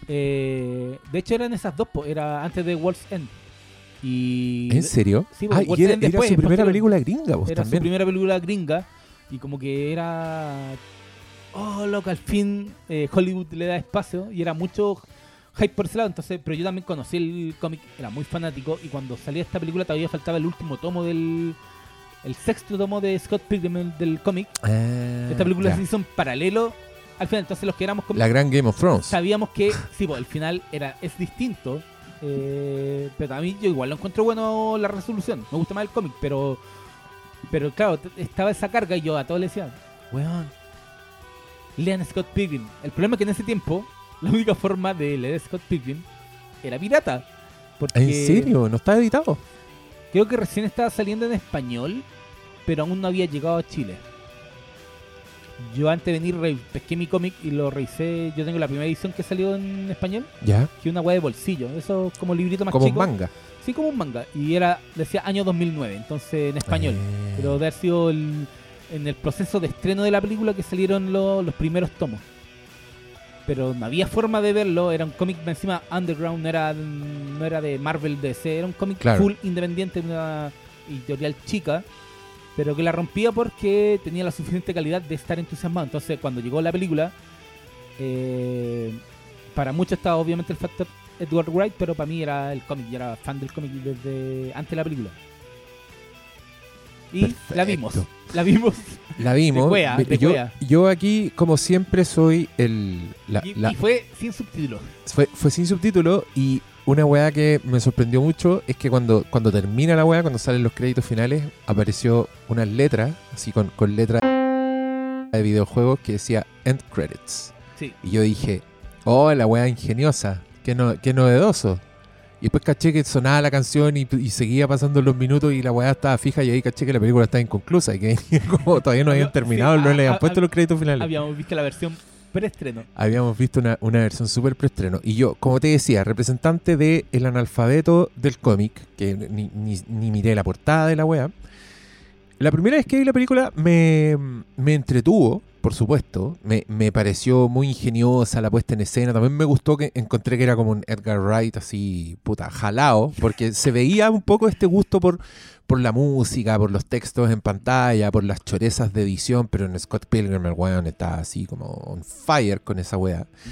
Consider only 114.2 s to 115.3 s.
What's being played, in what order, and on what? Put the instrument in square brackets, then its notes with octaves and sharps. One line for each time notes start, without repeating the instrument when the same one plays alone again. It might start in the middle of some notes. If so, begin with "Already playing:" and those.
[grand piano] C4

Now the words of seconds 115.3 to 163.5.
de videojuegos que decía End Credits. Sí. Y yo dije, oh, la weá ingeniosa, qué, no, qué novedoso. Y después caché que sonaba la canción y, y seguía pasando los minutos y la weá estaba fija y ahí caché que la película estaba inconclusa y que como todavía no habían Había- terminado, sí, no le habían puesto los créditos finales Habíamos visto la versión preestreno. habíamos visto una, una versión súper preestreno. Y yo, como te decía, representante de El analfabeto del cómic, que ni, ni- ni miré la portada de la wea. La primera vez que vi la película me, me entretuvo, por supuesto. Me, me pareció muy ingeniosa la puesta en escena. También me gustó que encontré que era como un Edgar Wright así, puta, jalao. Porque se veía un poco este gusto por, por la música, por los textos en pantalla, por las chorezas de edición. Pero en Scott Pilgrim el weón está así como on fire con esa wea.